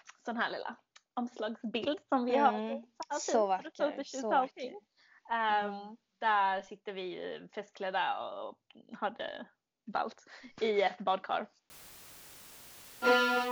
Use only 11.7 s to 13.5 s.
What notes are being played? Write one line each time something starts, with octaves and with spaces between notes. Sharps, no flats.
B3 F6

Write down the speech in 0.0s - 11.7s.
sån här lilla omslagsbild som vi har. Mm, här så typ, vacker, så vacker. Um. Där sitter vi festklädda och hade ballt i ett badkar.